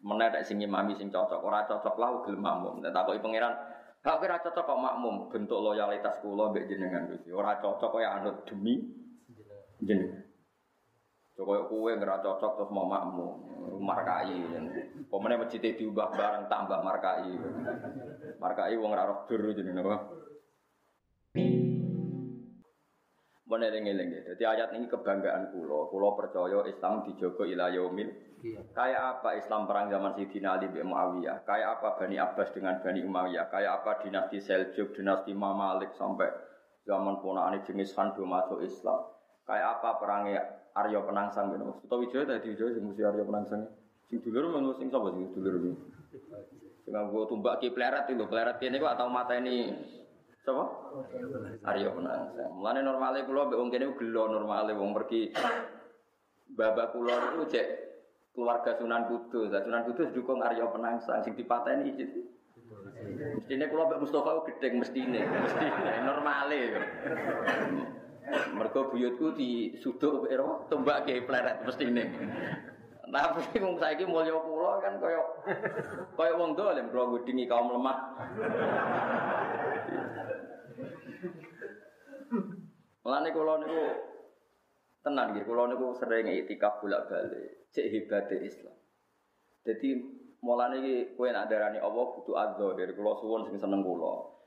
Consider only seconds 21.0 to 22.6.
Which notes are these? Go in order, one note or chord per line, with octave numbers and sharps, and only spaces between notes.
C3 E3 F#3 A#3 C4